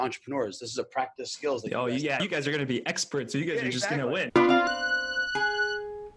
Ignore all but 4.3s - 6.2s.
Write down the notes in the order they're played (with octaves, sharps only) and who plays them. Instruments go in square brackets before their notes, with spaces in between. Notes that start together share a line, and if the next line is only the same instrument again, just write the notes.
[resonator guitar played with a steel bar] B3 D4 [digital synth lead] F4
[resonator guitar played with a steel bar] C4 F5
[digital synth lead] F#6
[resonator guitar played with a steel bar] G#4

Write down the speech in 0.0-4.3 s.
entrepreneurs. This is a practice skills. That oh you yeah, you guys are going to be experts, so you guys yeah, are just exactly. going to win.